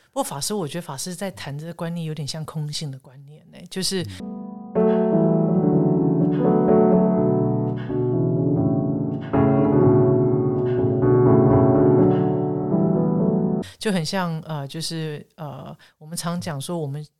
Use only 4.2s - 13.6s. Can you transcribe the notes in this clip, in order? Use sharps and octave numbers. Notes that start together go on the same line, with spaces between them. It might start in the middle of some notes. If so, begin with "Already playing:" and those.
Already playing: G3 A3 B3
F#3 A3
E3 G3
F#3
G3
D3 F#3
C#3 E3
C#3 E3
D3 F#3
B3
F#3 A3
F#3 A3
F#3 A3
B2 D3
B2
B2 D3
C#3 E3
C#3
D3
A2 C#3
A2 C#3
D3
C#3
B2 D3
A2 C#3
B2
A2 C#3
B2 D3
D3
A2 C#3
B2
A2 C#3
B2 D3
D3 F#3
A3
E3 G3
G3 B3
F#3 A3